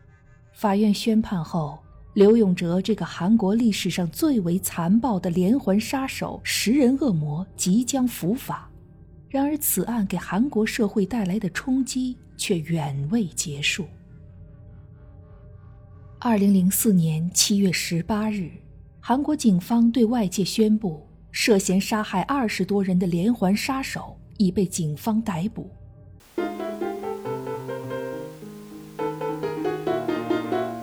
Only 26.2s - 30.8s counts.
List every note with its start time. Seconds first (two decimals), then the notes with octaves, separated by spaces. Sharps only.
26.38 G#3 D#4 F4
26.59 E4 F#4
26.68 G#3
26.81 F4 G4
26.97 G#3
27.03 G4 A4
27.25 C3 A4 B4
27.46 A4 B4
27.54 C3
27.68 A#4 C5
27.83 C3
27.90 A#4 C5
28.12 D#3
28.42 G#3
28.71 D#3
28.99 D#3 A4 B4
29.21 A4 B4
29.29 D#3
29.43 G#4 A#4
29.57 D#3
29.65 F#4 G#4
29.86 A#2 E4 F#4
30.08 D#4 F4
30.16 A#2
30.30 D#4 F4
30.44 A#2
30.52 E4 F#4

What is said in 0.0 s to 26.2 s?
法院宣判后，刘永哲这个韩国历史上最为残暴的连环杀手、食人恶魔即将伏法。然而，此案给韩国社会带来的冲击。却远未结束。二零零四年七月十八日，韩国警方对外界宣布，涉嫌杀害二十多人的连环杀手已被警方逮捕。